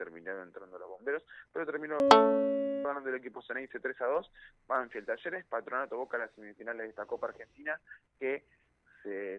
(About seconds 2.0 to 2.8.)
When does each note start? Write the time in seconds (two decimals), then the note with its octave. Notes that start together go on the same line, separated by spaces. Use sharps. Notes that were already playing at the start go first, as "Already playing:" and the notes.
Already playing: C#4
2.11 A3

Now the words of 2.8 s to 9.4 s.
ganando el equipo Ceneice 3 a 2, Banfield Talleres, Patronato Boca las semifinales de esta Copa Argentina, que se